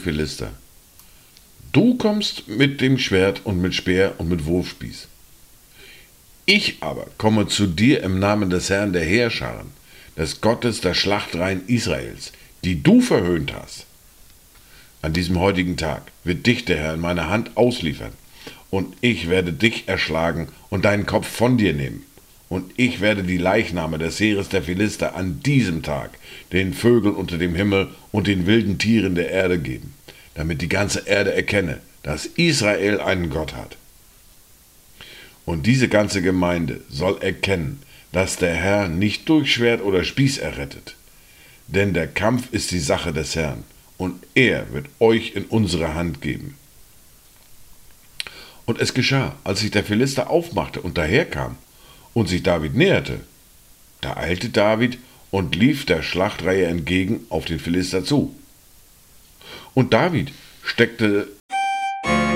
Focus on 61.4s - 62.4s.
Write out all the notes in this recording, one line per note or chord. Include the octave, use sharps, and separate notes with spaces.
G5
D2 F3 F4 C#6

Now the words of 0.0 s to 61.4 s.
Philister, Du kommst mit dem Schwert und mit Speer und mit Wurfspieß. Ich aber komme zu dir im Namen des Herrn der Heerscharen, des Gottes der Schlachtreihen Israels, die du verhöhnt hast. An diesem heutigen Tag wird dich der Herr in meine Hand ausliefern, und ich werde dich erschlagen und deinen Kopf von dir nehmen. Und ich werde die Leichname des Heeres der Philister an diesem Tag den Vögeln unter dem Himmel und den wilden Tieren der Erde geben, damit die ganze Erde erkenne, dass Israel einen Gott hat. Und diese ganze Gemeinde soll erkennen, dass der Herr nicht durch Schwert oder Spieß errettet. Denn der Kampf ist die Sache des Herrn, und er wird euch in unsere Hand geben. Und es geschah, als sich der Philister aufmachte und daherkam und sich David näherte, da eilte David und lief der Schlachtreihe entgegen auf den Philister zu. Und David steckte